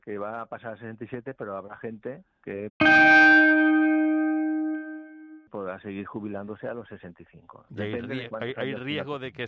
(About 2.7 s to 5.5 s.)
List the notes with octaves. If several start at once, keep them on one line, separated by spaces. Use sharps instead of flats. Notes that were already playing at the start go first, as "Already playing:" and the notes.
D#4 G5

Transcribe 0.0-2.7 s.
que va a pasar a 67, pero habrá gente que